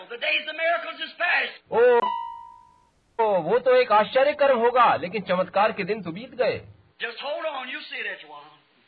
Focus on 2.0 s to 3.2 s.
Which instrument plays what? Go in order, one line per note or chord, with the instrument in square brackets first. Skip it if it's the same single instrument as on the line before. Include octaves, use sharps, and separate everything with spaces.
[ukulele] A#5 B5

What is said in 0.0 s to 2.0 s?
ओ